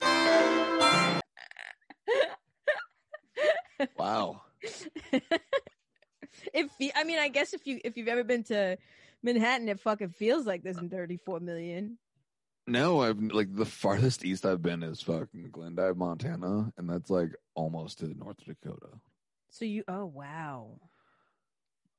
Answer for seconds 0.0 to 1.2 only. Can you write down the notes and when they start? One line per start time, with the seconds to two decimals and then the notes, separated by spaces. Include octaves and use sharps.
0.02 F2 E4 C5 D5
0.27 D#2 E5
0.41 C5
0.80 C4 D4 F5 A#5 E6
0.93 D3 F3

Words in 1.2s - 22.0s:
wow. if fe- I mean, I guess if you if you've ever been to Manhattan, it fucking feels like there's 34 million. No, I've like the farthest east I've been is fucking Glendive, Montana, and that's like almost to North Dakota. So you, oh wow.